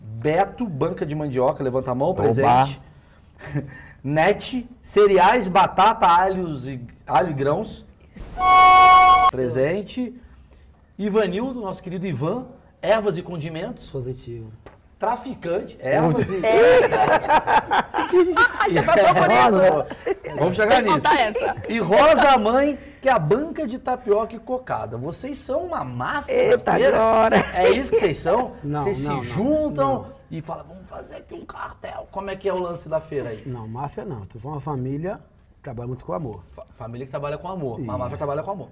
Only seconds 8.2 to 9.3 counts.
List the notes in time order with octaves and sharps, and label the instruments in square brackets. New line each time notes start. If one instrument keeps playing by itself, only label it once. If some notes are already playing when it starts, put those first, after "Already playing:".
[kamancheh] F#5 C#6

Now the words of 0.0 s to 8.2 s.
Beto, banca de mandioca, levanta a mão, presente. Net, cereais, batata, alhos e, alho e grãos, Isso.